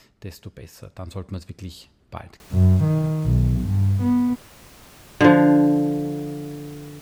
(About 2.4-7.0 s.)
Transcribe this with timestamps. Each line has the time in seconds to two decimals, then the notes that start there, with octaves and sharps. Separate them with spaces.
2.52 F#2
2.84 D#3
3.24 B1
3.60 G2
4.02 B3
5.21 D3 F3